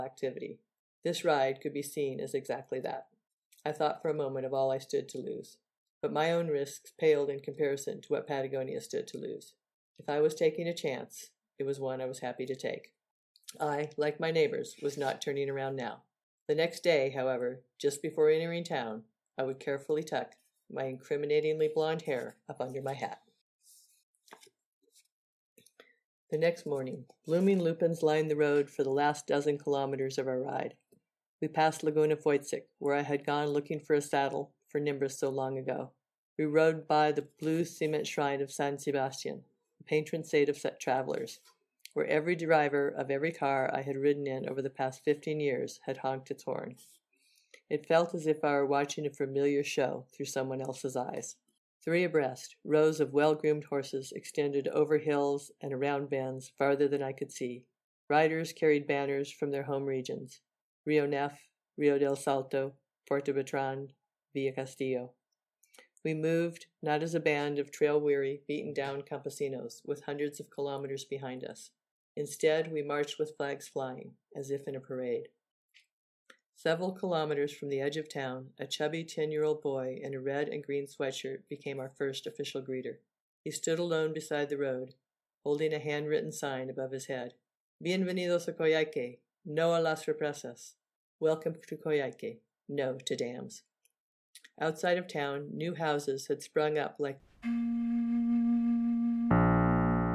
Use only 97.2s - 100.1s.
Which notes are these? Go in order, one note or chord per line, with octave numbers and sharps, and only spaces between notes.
A#3
A#1